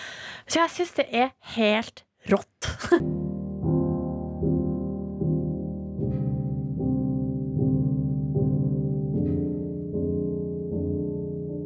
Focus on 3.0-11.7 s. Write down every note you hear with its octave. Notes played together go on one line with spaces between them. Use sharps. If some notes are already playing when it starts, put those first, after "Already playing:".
Already playing: D#2 D#3 G3 C4 F4
D#2 D#3 G3 C4 F4
D#2 D#3 G3 C4 F4
D#2 D#3 G3 C4 F4
D2 C3 G3 C4 G4
D2 C3 G3 C4 G4
D2 C3 G3 C4 G4
D2 C3 G3 C4 G4
F2 D3 G#3 D4
F2 D3 G#3 D4
F2 D3 G#3 D4
D4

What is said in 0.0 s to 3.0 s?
Så jeg syns det er helt rått.